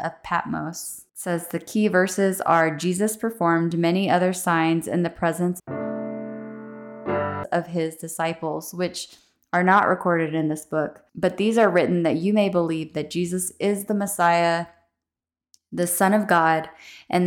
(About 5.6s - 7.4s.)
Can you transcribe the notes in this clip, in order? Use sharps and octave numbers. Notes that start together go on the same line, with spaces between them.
C3 F3 A3 D4
G2 D3 G3 D4